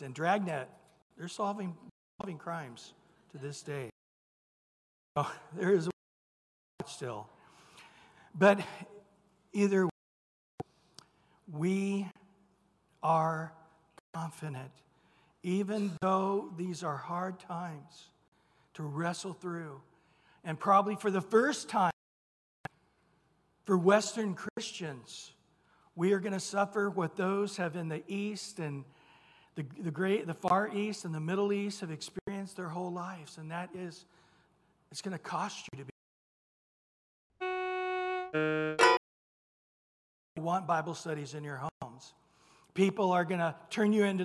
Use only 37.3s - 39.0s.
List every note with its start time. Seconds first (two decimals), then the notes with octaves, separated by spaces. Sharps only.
37.42 F#4
38.34 D#3
38.79 B2 F3 A#4 B4